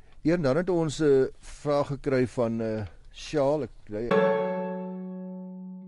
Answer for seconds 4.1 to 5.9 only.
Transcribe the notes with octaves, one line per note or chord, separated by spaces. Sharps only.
F#3 A4 C#5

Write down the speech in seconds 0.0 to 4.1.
Eer dan het ons 'n uh, vraag gekry van 'n uh, eh, Shaal, ek kry